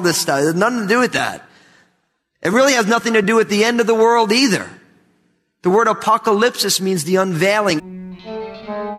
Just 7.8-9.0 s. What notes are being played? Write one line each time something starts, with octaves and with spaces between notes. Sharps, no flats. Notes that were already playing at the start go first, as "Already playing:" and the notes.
Already playing: F#3
F3
F#3
G3 A3
G3
G#3
A#3
G#3 A3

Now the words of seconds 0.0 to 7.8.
this stuff. It has nothing to do with that. It really has nothing to do with the end of the world either. The word apocalypsis means the unveiling.